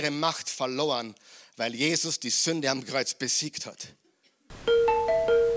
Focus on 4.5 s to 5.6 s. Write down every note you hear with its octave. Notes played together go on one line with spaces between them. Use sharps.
A#4
A5
E5
A#4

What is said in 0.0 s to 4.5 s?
ihre Macht verloren, weil Jesus die Sünde am Kreuz besiegt hat.